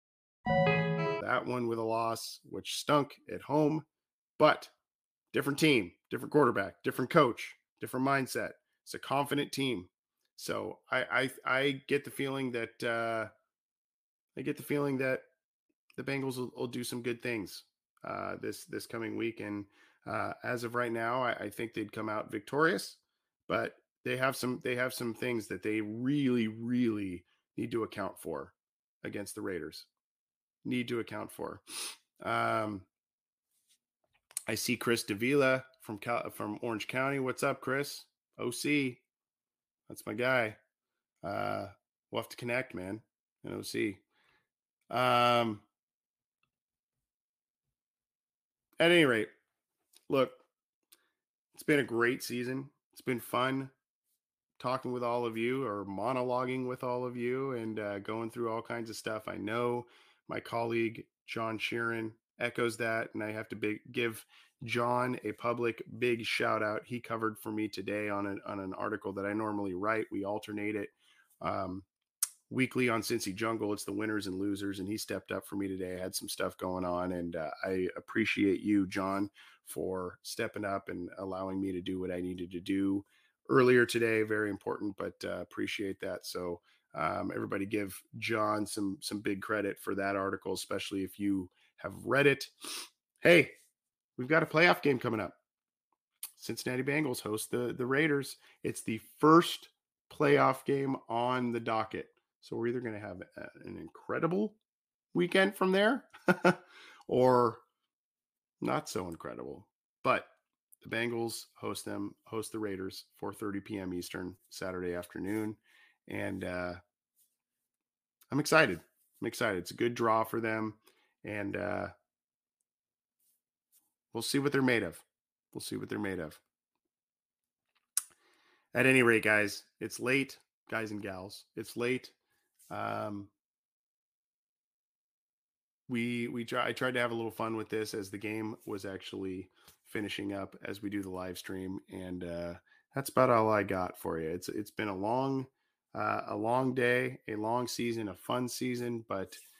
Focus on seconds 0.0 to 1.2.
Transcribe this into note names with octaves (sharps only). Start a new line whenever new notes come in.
D#3 E3 A3 C#5 F#5 B5
G#4
E4